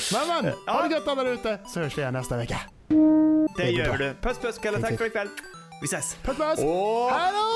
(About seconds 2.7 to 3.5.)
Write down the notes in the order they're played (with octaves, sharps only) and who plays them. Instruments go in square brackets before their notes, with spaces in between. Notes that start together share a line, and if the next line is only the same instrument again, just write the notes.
[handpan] D#4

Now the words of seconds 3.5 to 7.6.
Det blir gör bra. du. Puss puss Kalle, tack för ikväll. Vi ses. Puss puss! Och... Hej